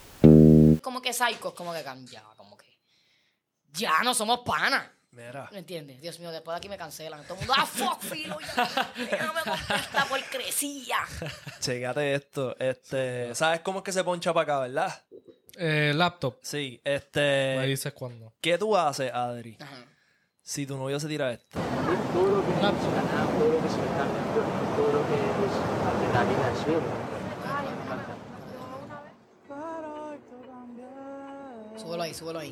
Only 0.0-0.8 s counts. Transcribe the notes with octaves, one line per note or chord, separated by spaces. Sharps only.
D#2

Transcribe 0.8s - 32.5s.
como que psycho, es como que ya, como que ya no somos panas. Mira. ¿Me entiendes? Dios mío, después de aquí me cancelan. Todo el mundo, ah, fuck, filo, ya. Ya no me contesta por crecía. Chégate esto. Este, ¿Sabes cómo es que se poncha para acá, verdad? Eh, laptop. Sí. Me Este... dices cuándo. ¿Qué tú haces, Adri? Ajá. Si tu novio se tira esto. Todo lo que es todo lo que se me todo lo que es adrenalina al suelo. Súbelo ahí, súbelo ahí.